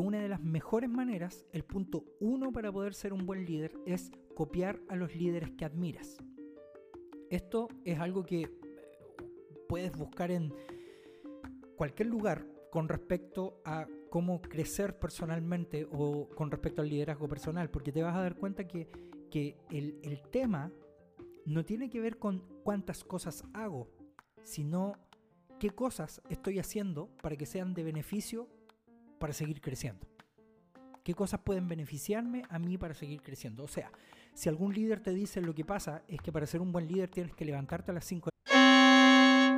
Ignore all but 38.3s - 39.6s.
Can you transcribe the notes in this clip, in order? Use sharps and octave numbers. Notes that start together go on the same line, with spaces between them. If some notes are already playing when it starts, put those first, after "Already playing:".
C4 C#5